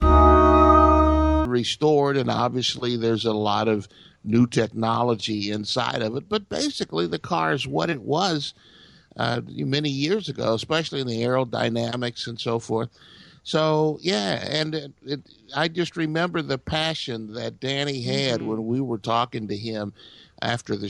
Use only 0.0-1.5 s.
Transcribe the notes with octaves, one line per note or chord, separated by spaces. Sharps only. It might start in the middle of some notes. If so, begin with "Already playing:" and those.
D2 D#4 F#4 E5 G#5 D#6